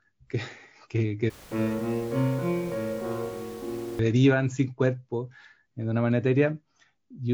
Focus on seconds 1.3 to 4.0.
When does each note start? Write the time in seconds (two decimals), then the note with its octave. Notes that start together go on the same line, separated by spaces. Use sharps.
1.52 A2 A#4 C#5
1.67 A#4 C#5
1.81 A#2
2.12 C3 A#4 C#5
2.41 F3
2.66 C5
2.72 A2 A#4 C#5
2.91 C5
3.01 A#2 F#4 A#4
3.31 A2
3.61 A#2 C#4 F4